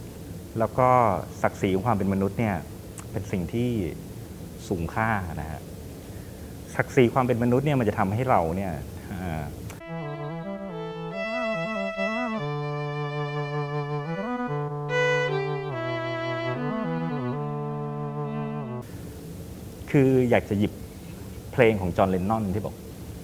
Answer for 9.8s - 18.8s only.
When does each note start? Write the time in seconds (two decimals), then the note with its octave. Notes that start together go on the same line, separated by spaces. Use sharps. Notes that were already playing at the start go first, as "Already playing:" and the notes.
Already playing: E4
9.88 E3
10.02 D3
10.16 D3
10.30 E3
10.44 G3
10.58 G3
10.71 E3 A4
10.93 E3
11.13 G3 E5
11.24 A3
11.34 B3
11.45 A3
11.55 E3
11.66 A3
11.76 G3
11.97 G3 E5
12.08 A3
12.18 B3
12.28 A3
12.39 D3 D5
14.05 E3 B4
14.16 G3
14.23 A3
14.27 B3
14.37 B3
14.48 D3
14.69 D3
14.90 B4
15.31 G4
15.73 B2 E4
16.57 D3 B3
16.71 A3
16.85 E3
16.99 E3
17.10 D3
17.21 B2
17.32 D3
17.40 A3
18.24 A3
18.66 B2